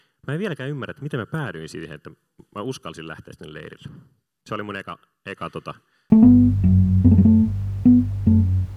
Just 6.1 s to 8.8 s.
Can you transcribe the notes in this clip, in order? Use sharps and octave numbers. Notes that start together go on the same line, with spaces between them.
A3
G1 B3
F#2
F#2 B3
A3
G3
A3
G1
G1 B3
F#2 A3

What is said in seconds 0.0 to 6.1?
Mä en vieläkään ymmärrä, että miten mä päädyin siihen, että mä uskalsin lähteä sinne leirille. Se oli mun eka, eka tota,